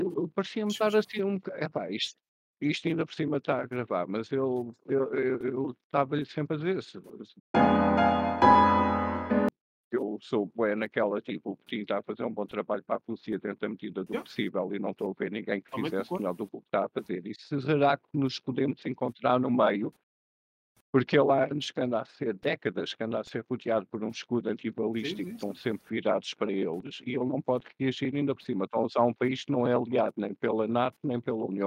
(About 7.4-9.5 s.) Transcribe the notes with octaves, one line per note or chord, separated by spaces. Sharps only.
F2 F3 G#3 B3 D4 F5 G#5
F5 G#5
F2 F3 G#3 B3 D4 G#5 B5
G#3 B3 D4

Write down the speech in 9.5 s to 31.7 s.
eu sou bué naquela, tipo, o Putin está a fazer um bom trabalho para a Rússia dentro da medida do possível e não estou a ver ninguém que fizesse melhor do que está a fazer. E se será que nos podemos encontrar no meio porque ele há anos que anda a ser, décadas, que anda a ser rodeado por um escudo antibalístico que estão sempre virados para eles e ele não pode reagir ainda por cima. Estão a usar um país que não é aliado nem pela NATO, nem pela União